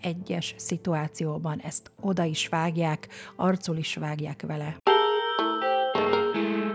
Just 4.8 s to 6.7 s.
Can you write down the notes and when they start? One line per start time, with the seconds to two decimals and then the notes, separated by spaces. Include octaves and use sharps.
4.87 G4 G#4 A#4 F5 A5 E6 G6 G7
5.39 A3 E4
5.62 G4 C5
5.95 G2 D#3 A3 A#3 G#4
6.13 A#4
6.34 G#3 A3 E4